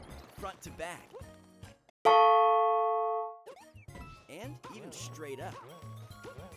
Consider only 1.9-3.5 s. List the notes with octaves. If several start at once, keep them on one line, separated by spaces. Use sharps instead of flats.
A4 F5 A5 C#6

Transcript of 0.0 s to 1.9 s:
front to back,